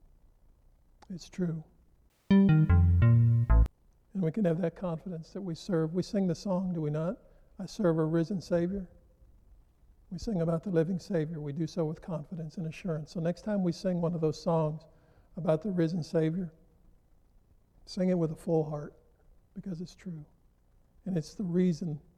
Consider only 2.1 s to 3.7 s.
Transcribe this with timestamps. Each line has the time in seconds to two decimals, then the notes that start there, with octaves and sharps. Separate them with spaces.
2.31 G3
2.49 D#3
2.70 F2
3.02 A#2
3.50 A1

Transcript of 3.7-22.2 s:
And we can have that confidence that we serve. We sing the song, do we not? I serve a risen Savior. We sing about the living Savior. We do so with confidence and assurance. So next time we sing one of those songs about the risen Savior, sing it with a full heart because it's true. And it's the reason